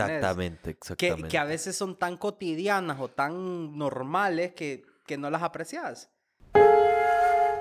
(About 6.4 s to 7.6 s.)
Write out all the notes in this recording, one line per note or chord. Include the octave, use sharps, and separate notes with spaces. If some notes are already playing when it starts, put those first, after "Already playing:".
G#4 A4 F5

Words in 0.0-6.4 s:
exactamente, Que, exactamente. que a veces son tan cotidianas o tan normales que, que no las aprecias.